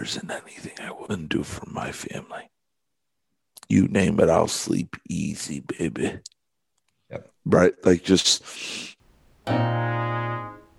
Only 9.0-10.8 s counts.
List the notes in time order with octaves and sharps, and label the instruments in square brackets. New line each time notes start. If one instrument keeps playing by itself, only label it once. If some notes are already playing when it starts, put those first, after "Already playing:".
[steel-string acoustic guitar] A#2 [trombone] G#3 [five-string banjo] C4 D#4